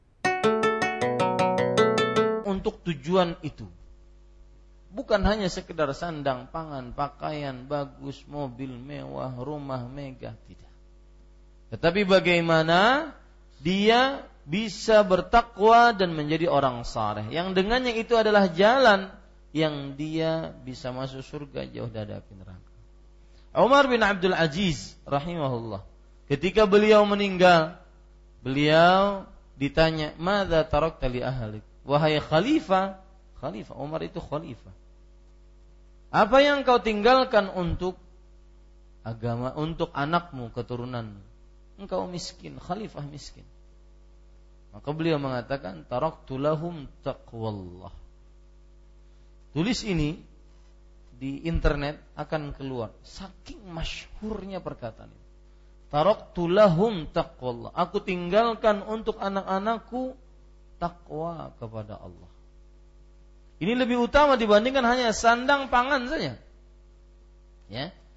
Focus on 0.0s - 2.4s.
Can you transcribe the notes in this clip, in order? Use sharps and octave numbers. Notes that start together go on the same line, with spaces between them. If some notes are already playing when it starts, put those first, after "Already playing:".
F#4
A3
A4
F#4
B2
F#3
F#3
B2
A3
A4
A3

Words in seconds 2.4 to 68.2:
untuk tujuan itu. Bukan hanya sekedar sandang pangan pakaian bagus mobil mewah rumah megah tidak. Tetapi bagaimana dia bisa bertakwa dan menjadi orang saleh yang dengannya itu adalah jalan yang dia bisa masuk surga jauh dari api neraka. Umar bin Abdul Aziz rahimahullah ketika beliau meninggal beliau ditanya "Madza tarakta li ahlik?" Wahai khalifah, khalifah Umar itu khalifah. Apa yang kau tinggalkan untuk agama untuk anakmu keturunanmu? Engkau miskin, khalifah miskin. Maka beliau mengatakan taraktu lahum taqwallah Tulis ini di internet akan keluar. Saking masyhurnya perkataan ini. Taraktu lahum taqwallah. Aku tinggalkan untuk anak-anakku takwa kepada Allah. Ini lebih utama dibandingkan hanya sandang pangan saja. Ya,